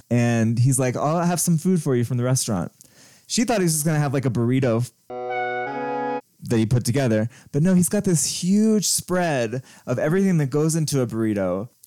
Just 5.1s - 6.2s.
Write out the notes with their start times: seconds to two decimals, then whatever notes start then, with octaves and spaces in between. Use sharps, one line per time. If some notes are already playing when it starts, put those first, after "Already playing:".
Already playing: B2 B3
5.27 F#5
5.67 C#3 B3 G#5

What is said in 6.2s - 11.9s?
that he put together. But no, he's got this huge spread of everything that goes into a burrito.